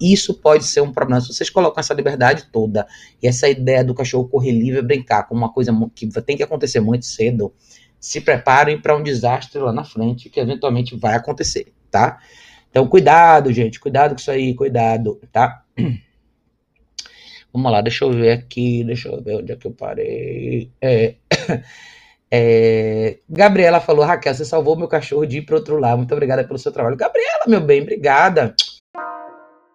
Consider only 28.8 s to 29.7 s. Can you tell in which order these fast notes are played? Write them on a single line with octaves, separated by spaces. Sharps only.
F4 D#4 B4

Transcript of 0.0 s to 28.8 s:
Isso pode ser um problema. Se vocês colocam essa liberdade toda e essa ideia do cachorro correr livre e brincar como uma coisa que tem que acontecer muito cedo, se preparem para um desastre lá na frente que eventualmente vai acontecer, tá? Então, cuidado, gente, cuidado com isso aí, cuidado, tá? Vamos lá, deixa eu ver aqui, deixa eu ver onde é que eu parei. É, é, Gabriela falou, Raquel, você salvou meu cachorro de ir para outro lado. Muito obrigada pelo seu trabalho. Gabriela, meu bem, obrigada.